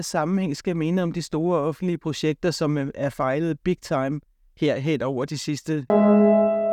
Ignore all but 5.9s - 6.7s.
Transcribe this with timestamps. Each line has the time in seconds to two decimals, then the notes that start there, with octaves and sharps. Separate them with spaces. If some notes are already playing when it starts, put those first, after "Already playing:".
Already playing: G#3 E5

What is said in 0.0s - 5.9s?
sammenhæng skal mene om de store offentlige projekter, som er fejlet big time her hen over de sidste